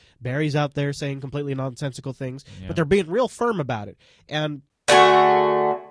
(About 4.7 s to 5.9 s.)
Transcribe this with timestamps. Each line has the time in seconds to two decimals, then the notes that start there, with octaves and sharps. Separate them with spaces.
4.88 D3 A3 F#4 G#4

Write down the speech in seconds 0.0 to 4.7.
Barry's out there saying completely nonsensical things, Yeah. but they're being real firm about it. And